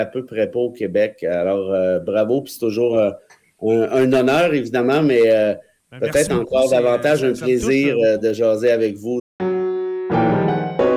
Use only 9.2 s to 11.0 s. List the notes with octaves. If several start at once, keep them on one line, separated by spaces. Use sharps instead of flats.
F#3
B1 A#2 E3 A4 A#4 G5
D#3 F3 G3 G#3
F#5
C4 D#4 F#4 B4 C#5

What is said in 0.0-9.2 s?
peu près pas au Québec. Alors, euh, bravo, puis c'est toujours euh, un, un honneur, évidemment, mais euh, Ben, peut-être encore c'est- davantage un plaisir euh, de jaser avec vous.